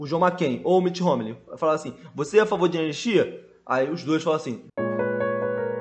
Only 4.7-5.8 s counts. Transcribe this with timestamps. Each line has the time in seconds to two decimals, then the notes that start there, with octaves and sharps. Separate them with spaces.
4.77 A#2 G#3 C#5
4.99 B4
5.20 C#5
5.42 B4
5.58 A#4